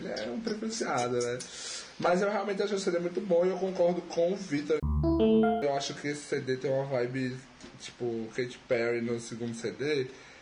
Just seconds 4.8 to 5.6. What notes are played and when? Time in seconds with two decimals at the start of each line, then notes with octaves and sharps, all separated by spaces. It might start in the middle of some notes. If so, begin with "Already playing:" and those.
4.83 D2
5.03 E4
5.20 A3
5.43 F5